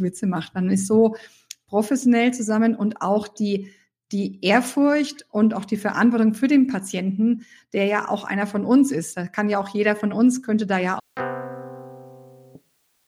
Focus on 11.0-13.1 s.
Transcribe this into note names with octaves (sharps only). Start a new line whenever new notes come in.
C3 B3 C4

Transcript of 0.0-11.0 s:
Witze macht. Man ist so professionell zusammen und auch die die Ehrfurcht und auch die Verantwortung für den Patienten, der ja auch einer von uns ist. Da kann ja auch jeder von uns, könnte da ja